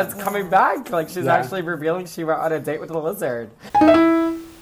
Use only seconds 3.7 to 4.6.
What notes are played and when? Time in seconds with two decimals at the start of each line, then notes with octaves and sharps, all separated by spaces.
3.75 G#5
3.81 D#4
3.88 E5
3.94 E4